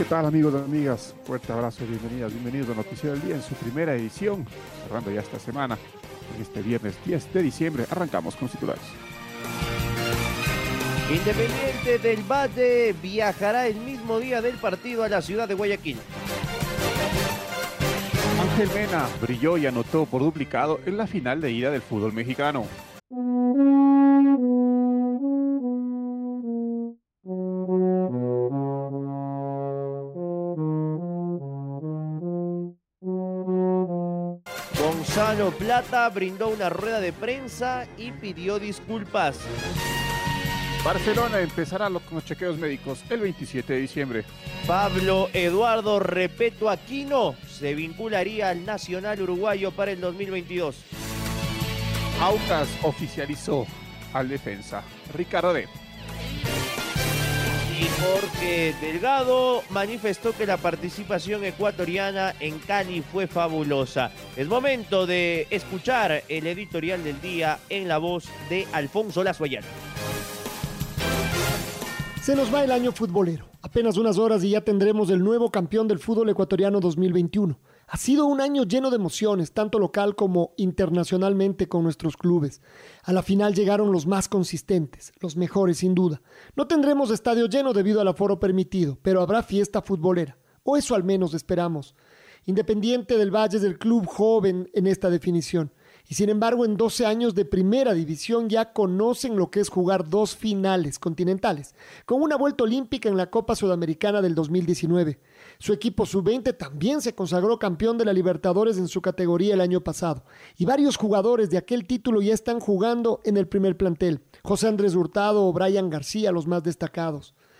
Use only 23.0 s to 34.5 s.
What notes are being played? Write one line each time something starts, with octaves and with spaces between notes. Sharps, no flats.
B3
C#4
B3
C#4
B3
A#3
F#3
F#3
B2
C#3
C#3
F3
D#3
F3
C#3
D#3
F3
F#3
F#3
F3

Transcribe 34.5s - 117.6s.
Gonzalo Plata brindó una rueda de prensa y pidió disculpas. Barcelona empezará con los chequeos médicos el 27 de diciembre. Pablo Eduardo Repeto Aquino se vincularía al Nacional Uruguayo para el 2022. Aucas oficializó al defensa Ricardo D. Y Jorge Delgado manifestó que la participación ecuatoriana en Cali fue fabulosa. Es momento de escuchar el editorial del día en la voz de Alfonso Lazoyana. Se nos va el año futbolero. Apenas unas horas y ya tendremos el nuevo campeón del fútbol ecuatoriano 2021. Ha sido un año lleno de emociones, tanto local como internacionalmente con nuestros clubes. A la final llegaron los más consistentes, los mejores sin duda. No tendremos estadio lleno debido al aforo permitido, pero habrá fiesta futbolera. O eso al menos esperamos. Independiente del Valle es el club joven en esta definición y sin embargo en 12 años de primera división ya conocen lo que es jugar dos finales continentales, con una vuelta olímpica en la Copa Sudamericana del 2019. Su equipo sub-20 también se consagró campeón de la Libertadores en su categoría el año pasado, y varios jugadores de aquel título ya están jugando en el primer plantel. José Andrés Hurtado o Brian García, los más destacados.